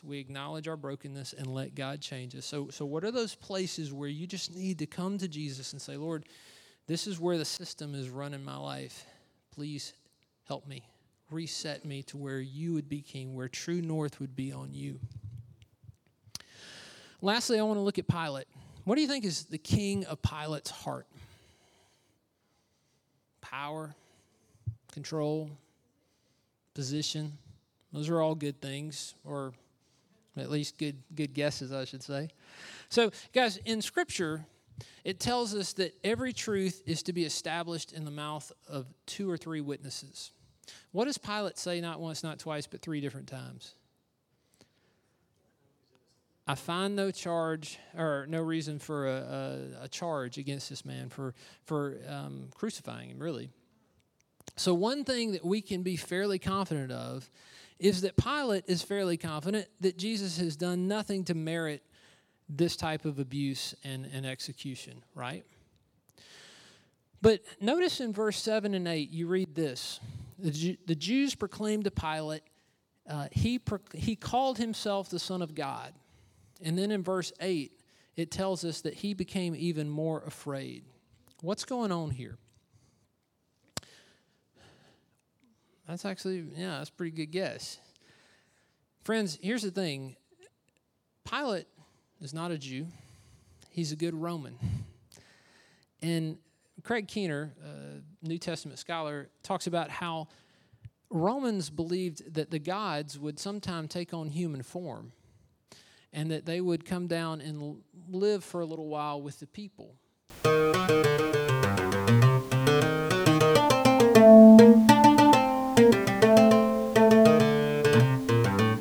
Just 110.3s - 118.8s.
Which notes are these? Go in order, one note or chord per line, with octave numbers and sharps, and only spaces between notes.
D#3
F#3
D#3
D3
D#3
D3
C3
G2
F#2
G2
A#2
C3
C3
D3
D#3
F#3
D#3
D#3
D4
C4
C4
A#3
A3
A#3
D4
D4
D4
C4
A#3
G3
G3
A3
C4
C4
A3
A3
D#3
D3
D3
A#2
C3
A#2
G2
A2